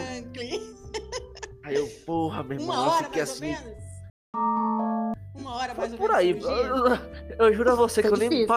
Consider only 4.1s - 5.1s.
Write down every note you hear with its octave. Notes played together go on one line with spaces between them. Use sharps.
A3 A#5 D6
A3 A5 C#6
A3 D5 F5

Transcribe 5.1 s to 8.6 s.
Uma hora mais ou por aí. Eu, eu, eu, juro a você Foi que eu difícil, nem tá?